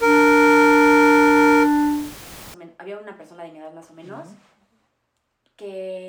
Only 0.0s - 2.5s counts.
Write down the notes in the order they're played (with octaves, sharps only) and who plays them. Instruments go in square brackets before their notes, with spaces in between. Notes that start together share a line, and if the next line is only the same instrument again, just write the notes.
[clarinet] D4 [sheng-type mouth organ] A#4